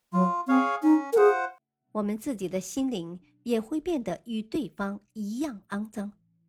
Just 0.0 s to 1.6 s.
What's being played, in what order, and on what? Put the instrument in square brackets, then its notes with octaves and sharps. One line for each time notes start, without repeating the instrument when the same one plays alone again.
[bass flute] F#3 [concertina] F4
[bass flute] C4 [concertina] G#4 C#5 F5
[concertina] C#4 [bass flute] D#4
[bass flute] A#4
[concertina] F4 C5 F#5 [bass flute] G#4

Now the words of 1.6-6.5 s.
我们自己的心灵也会变得与对方一样肮脏。